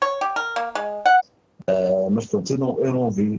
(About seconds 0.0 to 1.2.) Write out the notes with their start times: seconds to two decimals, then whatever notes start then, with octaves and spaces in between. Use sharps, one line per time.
0.02 C#5
0.21 G4
0.36 A#4
0.56 A#3
0.75 G#3
1.06 F#5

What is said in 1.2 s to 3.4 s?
Ah, mas pronto, eu não, eu não vi.